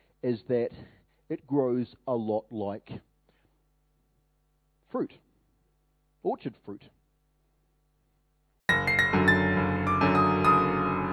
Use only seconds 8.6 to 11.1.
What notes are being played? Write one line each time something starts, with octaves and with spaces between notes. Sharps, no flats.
F#1 A#6
C7
A#6
F#2 D3 F#3
A6
F#1
D6
F#2 D3 F#3
D#6
F#1 D#6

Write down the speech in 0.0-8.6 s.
is that it grows a lot like fruit, orchard fruit.